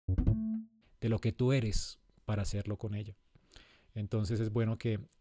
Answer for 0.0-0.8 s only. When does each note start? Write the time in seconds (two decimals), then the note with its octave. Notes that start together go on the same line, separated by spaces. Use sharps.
0.08 F#2
0.18 B3
0.27 A2 A3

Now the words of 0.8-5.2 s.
de lo que tú eres para hacerlo con ella. Entonces es bueno que